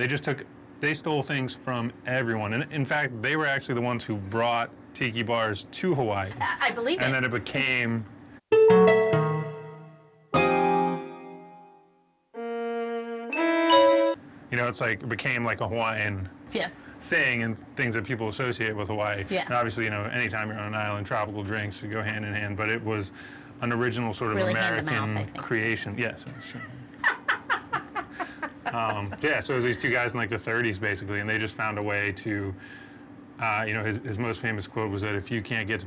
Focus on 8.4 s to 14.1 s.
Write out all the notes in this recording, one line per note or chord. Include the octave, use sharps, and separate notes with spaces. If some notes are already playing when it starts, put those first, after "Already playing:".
A4
F#3
E5
D#3
F3 C4 D#4 G4 G#5 D6 D#6
A#3
D#4 E4 E7
C#5 B5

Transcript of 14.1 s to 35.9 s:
you know it's like it became like a hawaiian yes. thing and things that people associate with hawaii Yeah. and obviously you know anytime you're on an island tropical drinks go hand in hand but it was an original sort of Really american mouth, creation yes that's true um, yeah so these two guys in like the 30s basically and they just found a way to uh, you know his, his most famous quote was that if you can't get to